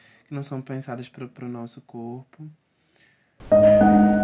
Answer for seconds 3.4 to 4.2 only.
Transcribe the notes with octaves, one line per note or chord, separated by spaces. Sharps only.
G#2 D#5
G#3 D#4 F#5